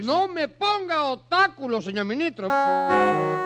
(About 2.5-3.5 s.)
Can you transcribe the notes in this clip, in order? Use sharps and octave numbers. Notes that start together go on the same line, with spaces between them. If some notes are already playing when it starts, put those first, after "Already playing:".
Already playing: C#4
F#3
G#2 F#4
D#3 F#3